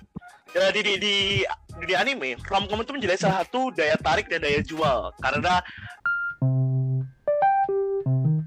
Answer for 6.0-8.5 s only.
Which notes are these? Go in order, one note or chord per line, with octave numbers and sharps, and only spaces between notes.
F6
C3
D5
G5
G4
C3
D#3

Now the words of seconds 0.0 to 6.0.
ya, di, di, di dunia anime, romcom itu menjadi salah satu daya tarik dan daya jual karena